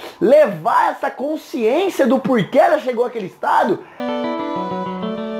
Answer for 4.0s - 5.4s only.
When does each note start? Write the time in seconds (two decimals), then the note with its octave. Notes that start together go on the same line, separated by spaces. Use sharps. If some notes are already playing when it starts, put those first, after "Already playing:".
Already playing: B3 D5
4.08 A4
4.24 E4
4.39 D4 B4
4.56 F#3
4.71 F#3
4.86 F#3
5.02 A3 D5
5.18 A3